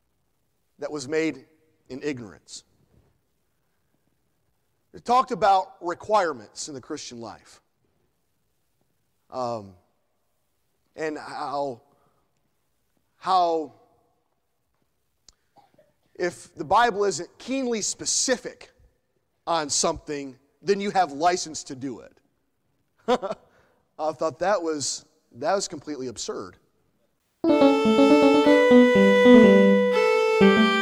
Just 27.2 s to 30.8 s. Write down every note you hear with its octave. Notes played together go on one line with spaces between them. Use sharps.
E4
D4 A4
C#4
A3
C#4
D4
C#4
D4
D4 B4
B3
G3
B3
A3
G3
A4
G3 G4
A3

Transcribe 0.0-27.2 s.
that was made in ignorance. It talked about requirements in the Christian life. Um, and how, how if the Bible isn't keenly specific on something, then you have license to do it. I thought that was, that was completely absurd.